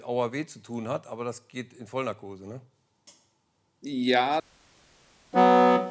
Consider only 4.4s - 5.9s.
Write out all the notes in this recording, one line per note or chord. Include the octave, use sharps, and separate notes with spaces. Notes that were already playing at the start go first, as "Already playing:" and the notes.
F#3 B3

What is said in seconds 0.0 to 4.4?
AOW zu tun hat, aber das geht in Vollnarkose, ne? Ja,